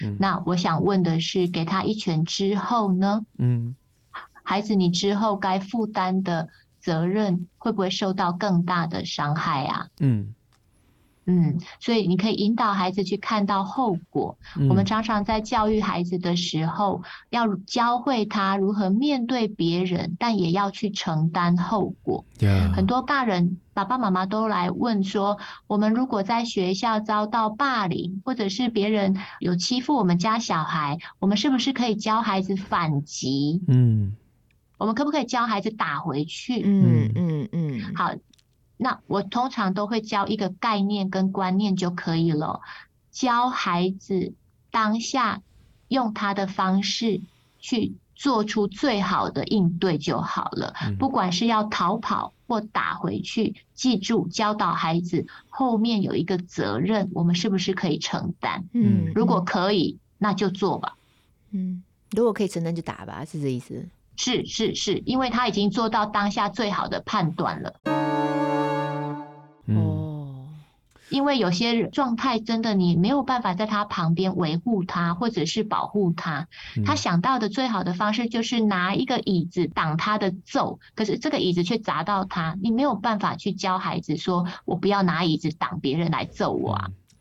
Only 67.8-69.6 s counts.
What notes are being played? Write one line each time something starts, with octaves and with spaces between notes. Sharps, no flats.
D3 D4 D#4 C#5